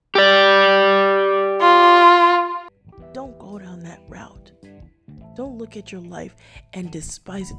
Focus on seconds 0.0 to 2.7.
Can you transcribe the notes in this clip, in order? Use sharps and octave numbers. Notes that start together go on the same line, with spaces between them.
G4 D5
F4